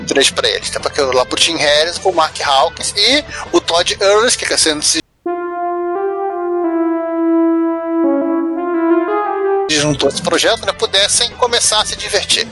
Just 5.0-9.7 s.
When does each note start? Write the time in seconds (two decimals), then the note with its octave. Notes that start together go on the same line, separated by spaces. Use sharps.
5.26 F4
5.95 G4
6.30 F4
6.64 E4
8.04 C#4
8.21 E4
8.56 F4
8.74 E4
8.90 F4
9.08 G#4
9.26 G4
9.43 G4